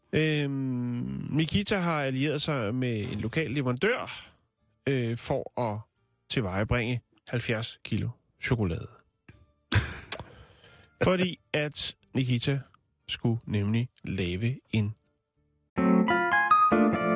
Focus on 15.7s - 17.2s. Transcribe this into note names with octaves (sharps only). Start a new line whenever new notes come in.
F#3 A3 C4
F4 B5
G#5 C6
D#6
A3 A#3 D4 F4
F3 A3 F4 D5